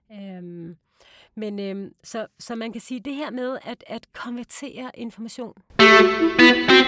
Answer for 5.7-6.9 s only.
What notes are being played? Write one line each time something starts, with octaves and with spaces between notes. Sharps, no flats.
A3 G4
G4
F#4
E4
B3 E4
C4 F#4